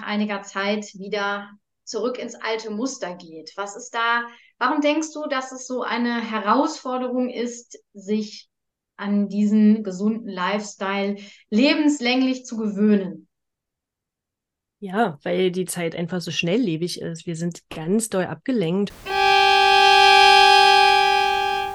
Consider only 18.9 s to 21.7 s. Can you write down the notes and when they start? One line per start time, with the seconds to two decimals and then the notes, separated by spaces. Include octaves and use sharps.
19.11 G4 G#5